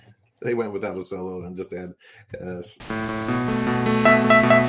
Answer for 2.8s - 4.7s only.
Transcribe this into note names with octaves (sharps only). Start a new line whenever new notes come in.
A2
A2
B2
A3
B2
A3
B2 E5
A3
E5
B2
E5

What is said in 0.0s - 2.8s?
they went without a solo and just had uh,